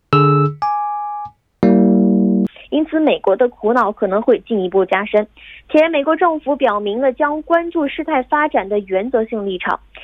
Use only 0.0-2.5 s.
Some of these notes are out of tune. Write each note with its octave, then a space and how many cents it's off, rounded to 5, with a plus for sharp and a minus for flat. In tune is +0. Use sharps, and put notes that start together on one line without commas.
D3 +0 G#4 +0 E6 -5
G#5 +0 D6 +0
G3 -30 A#3 -5 E4 -25